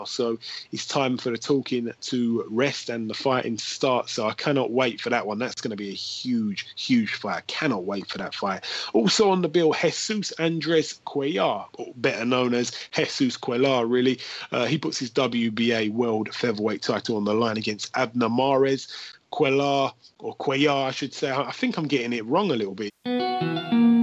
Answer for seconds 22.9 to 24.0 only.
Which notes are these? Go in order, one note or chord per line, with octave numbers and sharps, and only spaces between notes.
B3
F#4
E3
F5
A#3